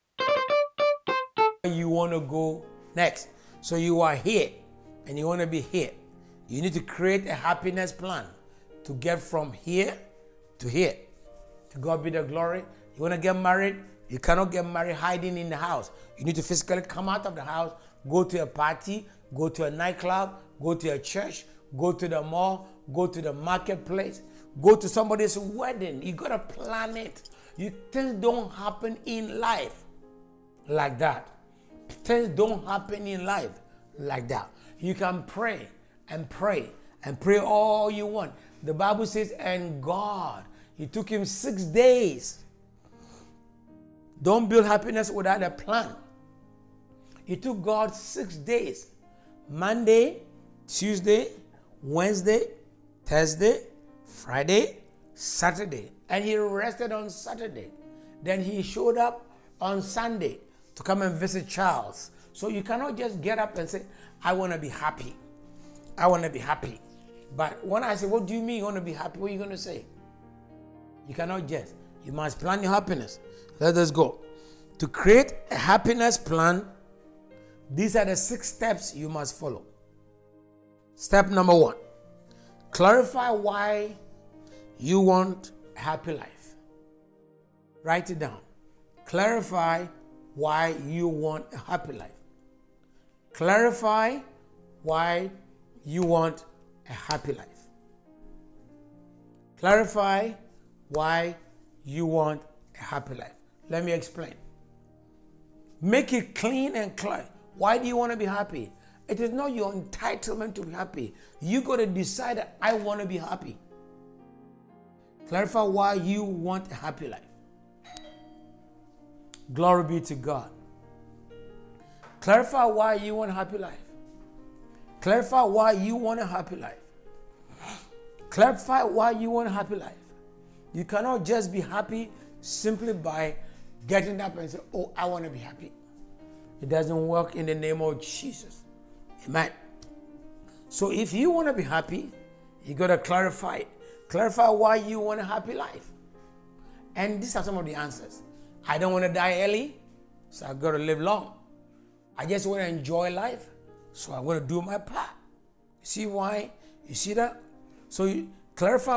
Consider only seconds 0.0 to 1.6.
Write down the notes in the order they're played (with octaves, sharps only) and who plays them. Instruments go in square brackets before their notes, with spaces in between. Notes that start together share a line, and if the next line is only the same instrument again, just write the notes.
[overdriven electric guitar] C5
D5
C5
D5
D5
C5
A4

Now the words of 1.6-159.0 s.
you want to go next. So you are here and you want to be here. You need to create a happiness plan to get from here to here. To God be the glory. You want to get married? You cannot get married hiding in the house. You need to physically come out of the house, go to a party, go to a nightclub, go to a church, go to the mall, go to the marketplace, go to somebody's wedding. You gotta plan it. You things don't happen in life like that. Things don't happen in life like that. You can pray and pray and pray all you want. The Bible says, and God, it took him six days. Don't build happiness without a plan. It took God six days Monday, Tuesday, Wednesday, Thursday, Friday, Saturday. And he rested on Saturday. Then he showed up on Sunday to come and visit Charles. So you cannot just get up and say, I want to be happy. I want to be happy. But when I say, What do you mean you want to be happy? What are you going to say? You cannot just. You must plan your happiness. Let us go. To create a happiness plan, these are the six steps you must follow. Step number one clarify why you want a happy life. Write it down. Clarify why you want a happy life. Clarify why you want a happy life. Clarify why you want a happy life. Let me explain. Make it clean and clear. Why do you want to be happy? It is not your entitlement to be happy. You got to decide that I want to be happy. Clarify why you want a happy life. Glory be to God. Clarify why you want a happy life. Clarify why you want a happy life. Clarify why you want a happy life. You cannot just be happy simply by getting up and say, Oh, I want to be happy. It doesn't work in the name of Jesus. Amen. So if you want to be happy, you got to clarify it. Clarify why you want a happy life. And these are some of the answers. I don't want to die early, so I got to live long. I just want to enjoy life, so I want to do my part. You see why? You see that? So you Clarify